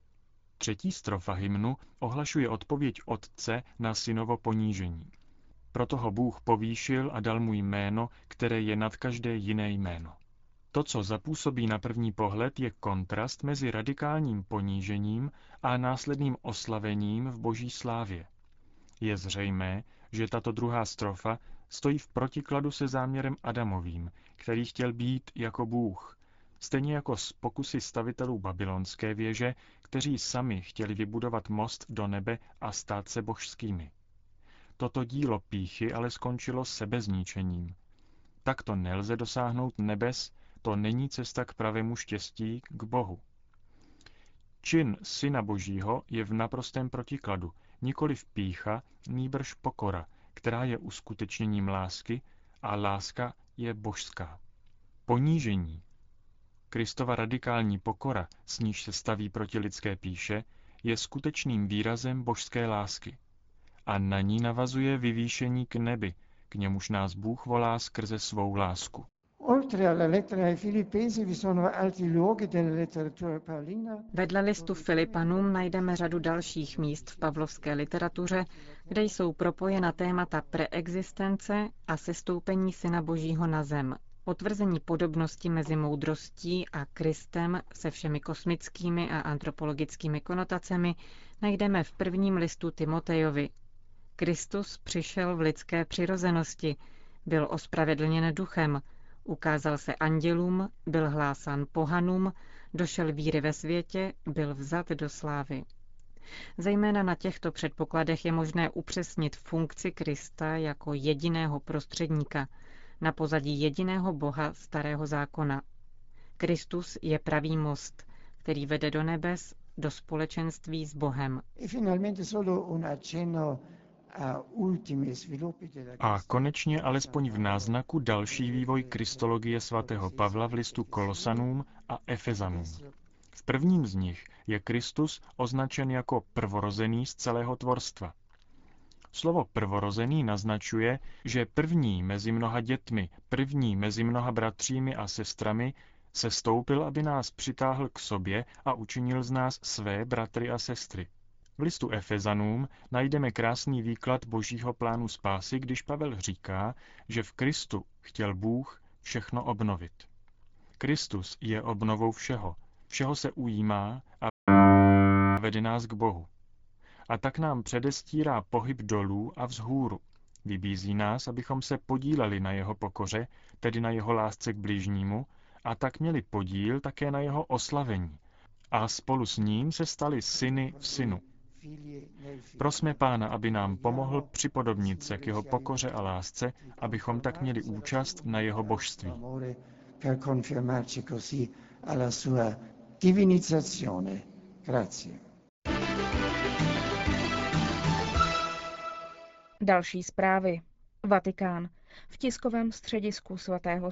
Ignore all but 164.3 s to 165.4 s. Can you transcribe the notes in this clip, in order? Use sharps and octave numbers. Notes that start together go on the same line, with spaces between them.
G2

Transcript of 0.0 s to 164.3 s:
Třetí strofa hymnu ohlašuje odpověď otce na synovo ponížení. Proto ho Bůh povýšil a dal mu jméno, které je nad každé jiné jméno. To, co zapůsobí na první pohled, je kontrast mezi radikálním ponížením a následným oslavením v boží slávě. Je zřejmé, že tato druhá strofa stojí v protikladu se záměrem Adamovým, který chtěl být jako Bůh, stejně jako z pokusy stavitelů babylonské věže, kteří sami chtěli vybudovat most do nebe a stát se božskými. Toto dílo píchy ale skončilo sebezničením. Takto nelze dosáhnout nebes, to není cesta k pravému štěstí, k Bohu. Čin Syna Božího je v naprostém protikladu, nikoli v pícha, nýbrž pokora, která je uskutečněním lásky a láska je božská. Ponížení. Kristova radikální pokora, s níž se staví proti lidské píše, je skutečným výrazem božské lásky. a na ní navazuje vyvýšení k nebi, k němuž nás Bůh volá skrze svou lásku. Vedle listu Filipanům najdeme řadu dalších míst v pavlovské literatuře, kde jsou propojena témata preexistence a sestoupení Syna Božího na zem, Potvrzení podobnosti mezi moudrostí a Kristem se všemi kosmickými a antropologickými konotacemi najdeme v prvním listu Timotejovi. Kristus přišel v lidské přirozenosti, byl ospravedlněn duchem, ukázal se andělům, byl hlásán pohanům, došel víry ve světě, byl vzat do slávy. Zejména na těchto předpokladech je možné upřesnit funkci Krista jako jediného prostředníka, na pozadí jediného Boha starého zákona. Kristus je pravý most, který vede do nebes, do společenství s Bohem. A konečně alespoň v náznaku další vývoj kristologie svatého Pavla v listu Kolosanům a Efezanům. V prvním z nich je Kristus označen jako prvorozený z celého tvorstva. Slovo prvorozený naznačuje, že první mezi mnoha dětmi, první mezi mnoha bratřími a sestrami se stoupil, aby nás přitáhl k sobě a učinil z nás své bratry a sestry. V listu Efezanům najdeme krásný výklad božího plánu spásy, když Pavel říká, že v Kristu chtěl Bůh všechno obnovit. Kristus je obnovou všeho, všeho se ujímá a